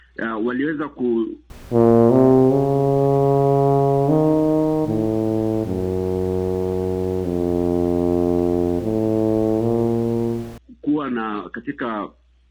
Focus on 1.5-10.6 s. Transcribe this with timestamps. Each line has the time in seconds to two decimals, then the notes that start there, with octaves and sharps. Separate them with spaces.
1.73 A#2
2.12 C3
2.52 C#3
4.09 D#3
4.87 A2
5.66 F#2
7.25 F2
8.82 A2
9.61 A#2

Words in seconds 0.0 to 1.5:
uh, waliweza ku,